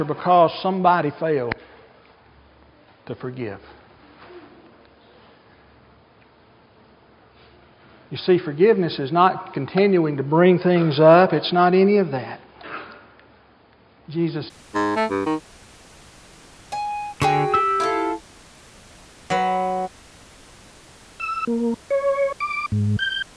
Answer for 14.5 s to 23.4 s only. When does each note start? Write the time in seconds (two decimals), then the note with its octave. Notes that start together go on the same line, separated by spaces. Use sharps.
14.75 G#2
14.96 A3
15.10 G2
15.26 D#3
16.72 G#5
17.22 D3 F#4 G#4 G5 G#5
17.54 G4 E6
17.80 E4 F4 A4
19.30 F#3 B4 F#5
21.20 E6
21.47 A#3
21.91 C#5
22.40 D6
22.72 G#2
22.99 G6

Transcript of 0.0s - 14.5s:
are because somebody failed to forgive. You see, forgiveness is not continuing to bring things up, it's not any of that. Jesus